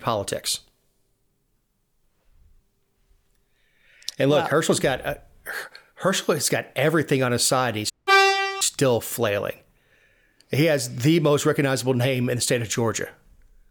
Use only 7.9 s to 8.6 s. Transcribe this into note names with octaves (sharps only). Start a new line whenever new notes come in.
G4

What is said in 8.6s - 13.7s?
still flailing. He has the most recognizable name in the state of Georgia.